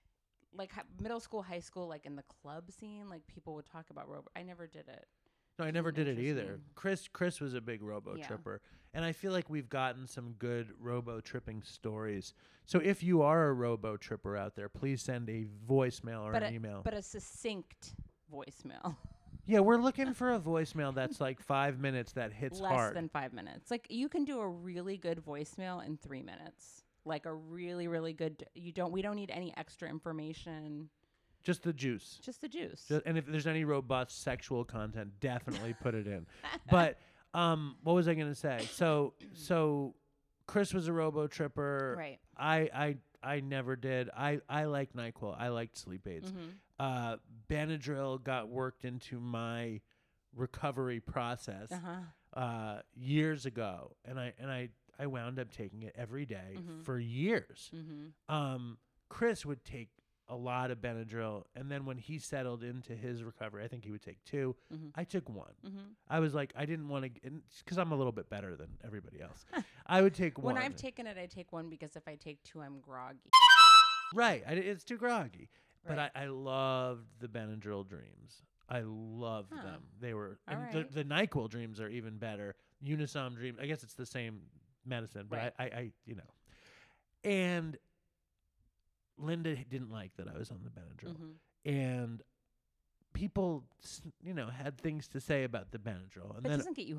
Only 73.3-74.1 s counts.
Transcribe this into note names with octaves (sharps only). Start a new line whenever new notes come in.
C6
B5
G6
E6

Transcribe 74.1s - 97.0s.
right, I, it's too groggy. But Right. I, I loved the Benadryl dreams. I loved them. They were, All and right. the, the Nyquil dreams are even better. Unisom dreams, I guess it's the same medicine, but Right. I, I, I, you know, and Linda didn't like that I was on the Benadryl, Mm-hmm. and people, you know, had things to say about the Benadryl, and That then doesn't get you